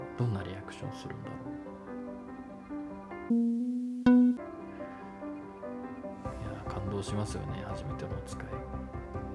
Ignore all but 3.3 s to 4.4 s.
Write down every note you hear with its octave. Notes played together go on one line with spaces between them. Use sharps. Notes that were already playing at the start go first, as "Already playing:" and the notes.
Already playing: A#3
B3
B3